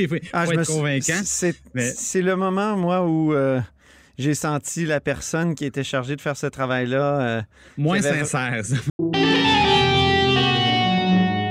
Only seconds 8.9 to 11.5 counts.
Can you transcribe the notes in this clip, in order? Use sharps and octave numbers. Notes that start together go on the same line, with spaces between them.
E3
C#4 G4
A4
G3 A#4
E1 A4
G#4
D2
G4
F1
F2
G#3
C3
A#3 F#4
A#2
D4
F#3
F#3
G#2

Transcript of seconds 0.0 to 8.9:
Ah, être convaincant. C'est le moment, moi, où... Euh, j'ai senti la personne qui était chargée de faire ce travail-là. moins sincère.